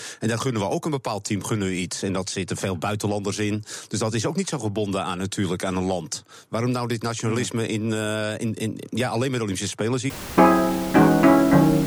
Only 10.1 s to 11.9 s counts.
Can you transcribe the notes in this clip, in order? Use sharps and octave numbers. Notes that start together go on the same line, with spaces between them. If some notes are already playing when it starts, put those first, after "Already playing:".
F#3 C4 E4 G#4
E3 G#3 C#4 D#4 F#4
C#4 E4
D#3 F#3 C#4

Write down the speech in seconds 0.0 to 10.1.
En daar gunnen we ook een bepaald team gunnen we iets. En dat zitten veel buitenlanders in. Dus dat is ook niet zo gebonden aan natuurlijk aan een land. Waarom nou dit nationalisme in, uh, in, in ja, alleen met de Olympische Spelen zie